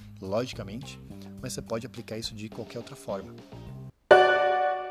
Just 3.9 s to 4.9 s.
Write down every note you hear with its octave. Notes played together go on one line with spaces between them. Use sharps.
F#4 D5 F#6